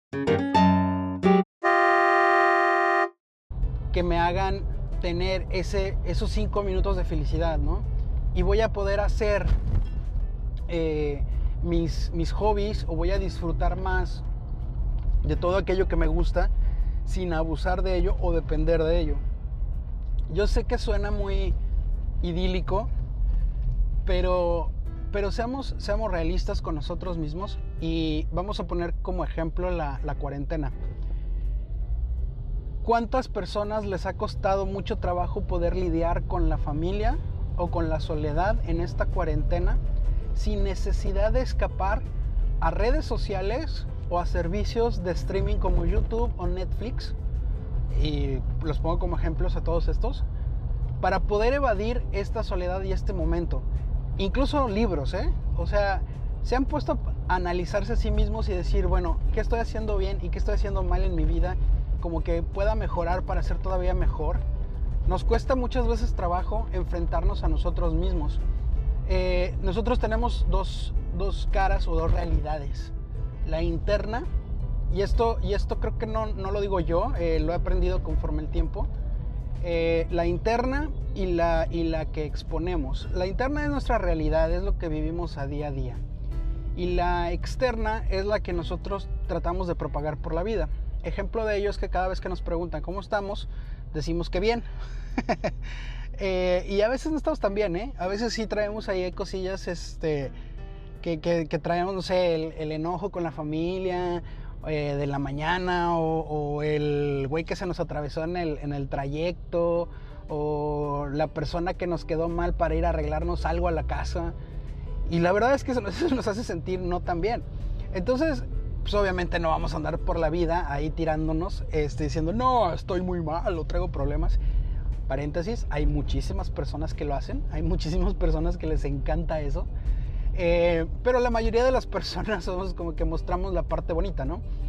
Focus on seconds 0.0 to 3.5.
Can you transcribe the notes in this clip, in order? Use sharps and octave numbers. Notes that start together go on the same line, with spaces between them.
C#3
G2 D#3 G3 B3 G#4 A#4
C#4
F#2 D#3 D#5 A5
F#3 G#3 G4
F4 G4 D#5